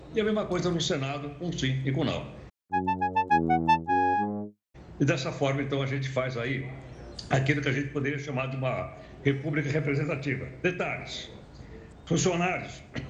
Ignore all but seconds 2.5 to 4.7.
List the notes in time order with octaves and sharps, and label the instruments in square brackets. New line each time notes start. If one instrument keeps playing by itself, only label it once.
[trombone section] F#2 [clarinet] G#5
[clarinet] A5
G#5
A5
[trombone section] E2 [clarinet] G#5
[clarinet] F#5
A5
[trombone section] F#2 [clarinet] G#5
[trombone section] G#2